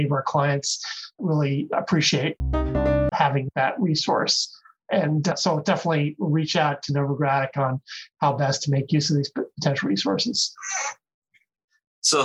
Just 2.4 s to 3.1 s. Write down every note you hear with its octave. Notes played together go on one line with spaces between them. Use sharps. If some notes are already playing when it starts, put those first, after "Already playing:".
Already playing: C2
C3 D#4
C2 D4
D4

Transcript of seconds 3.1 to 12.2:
having that resource. And so definitely reach out to Novogradac on how best to make use of these potential resources. So